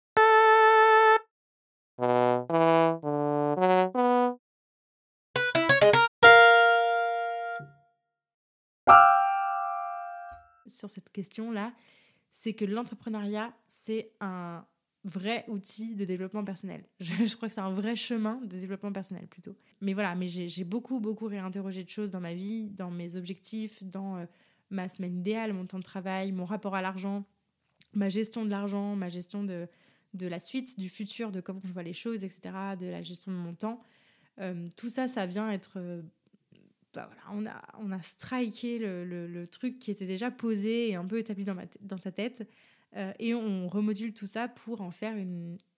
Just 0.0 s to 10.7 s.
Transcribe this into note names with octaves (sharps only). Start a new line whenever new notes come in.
A4
B2
E3
D3
F#3
B3
B4
E4
C#5
G#3
A#4
A#4 F5
F5 G5 D6 E6 F6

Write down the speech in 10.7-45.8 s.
sur cette question-là, c'est que l'entrepreneuriat, c'est un vrai outil de développement personnel. Je, crois que c'est un vrai chemin de développement personnel plutôt. Mais voilà, mais j'ai beaucoup, beaucoup réinterrogé de choses dans ma vie, dans mes objectifs, dans ma semaine idéale, mon temps de travail, mon rapport à l'argent ma gestion de l'argent, ma gestion de, de la suite, du futur, de comment je vois les choses, etc., de la gestion de mon temps. Euh, tout ça, ça vient être... Euh, bah voilà, on a, on a striké le, le, truc qui était déjà posé et un peu établi dans, ma dans sa tête. Euh, et on remodule tout ça pour en faire une,